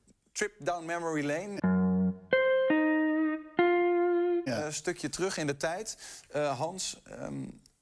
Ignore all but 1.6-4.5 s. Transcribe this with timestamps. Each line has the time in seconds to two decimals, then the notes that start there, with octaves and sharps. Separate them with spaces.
1.64 F#2
2.33 C5
2.70 D#4
3.59 F4